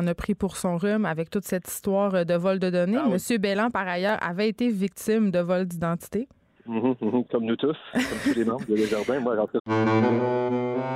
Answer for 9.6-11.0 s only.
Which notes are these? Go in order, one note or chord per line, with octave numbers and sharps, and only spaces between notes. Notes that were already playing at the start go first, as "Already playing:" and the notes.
A2
A2
B2
A#2
B2
B2
C3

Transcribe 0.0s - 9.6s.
en a pris pour son rhume avec toute cette histoire de vol de données. Ah Monsieur Bellan, par ailleurs, avait été victime de vol d'identité. Mhm, mhm, comme nous tous, comme tous les membres de Desjardins, moi, en tout cas,